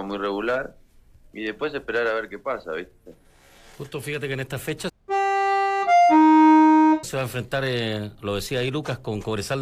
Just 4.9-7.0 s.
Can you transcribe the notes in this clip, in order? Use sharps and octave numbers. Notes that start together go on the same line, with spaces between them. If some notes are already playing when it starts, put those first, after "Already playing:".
G4
F5
D#4